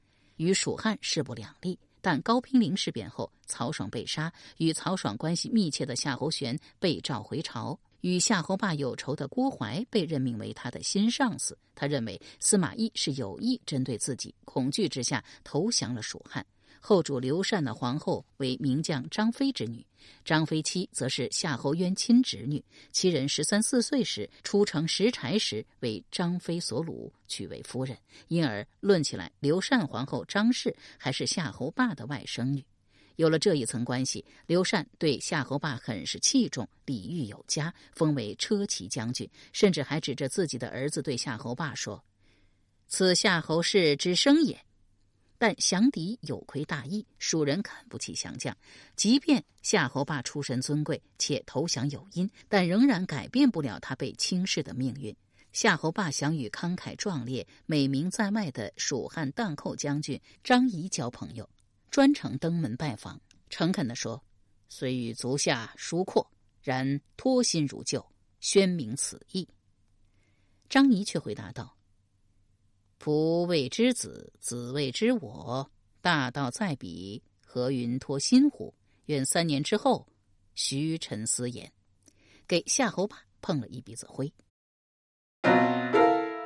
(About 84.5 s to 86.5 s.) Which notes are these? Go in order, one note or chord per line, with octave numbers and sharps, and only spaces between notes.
B2 F#3 C4 F4
E4 A4 A#4 F5